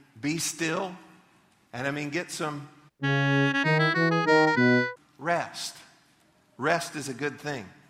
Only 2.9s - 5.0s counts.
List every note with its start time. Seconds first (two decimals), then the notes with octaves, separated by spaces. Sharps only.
3.02 C#3 C#4
3.54 C#4
3.64 D#3 D#4
3.79 E4
3.95 E3 F#4
4.11 G#4
4.26 D#3 A#4
4.46 A#4
4.56 B2 B4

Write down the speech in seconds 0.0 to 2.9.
be still, and I mean get some